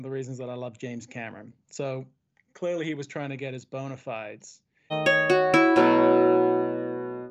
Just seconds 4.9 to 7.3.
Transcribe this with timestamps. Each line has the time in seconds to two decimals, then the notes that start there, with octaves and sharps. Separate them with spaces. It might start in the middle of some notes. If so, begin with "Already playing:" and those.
Already playing: D#3 A3 D#5
5.06 C#5
5.30 F#4
5.54 E4
5.76 B2 F#3 A3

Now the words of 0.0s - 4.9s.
the reasons that I love James Cameron. So clearly he was trying to get his bona fides.